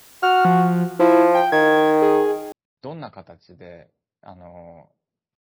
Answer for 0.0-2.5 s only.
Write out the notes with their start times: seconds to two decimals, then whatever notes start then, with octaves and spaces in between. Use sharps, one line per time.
0.23 F#4 F6
0.45 F3
0.99 F3 E4
1.35 G5
1.52 D#3 G#6
2.02 G#4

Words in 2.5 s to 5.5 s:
どんな形で、あの、